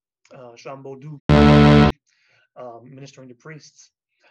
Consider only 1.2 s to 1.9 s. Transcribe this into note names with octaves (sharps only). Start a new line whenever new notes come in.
D2